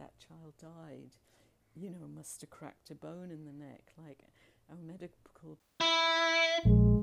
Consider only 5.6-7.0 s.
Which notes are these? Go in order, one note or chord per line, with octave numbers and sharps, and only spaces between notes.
E4
A#1 G#3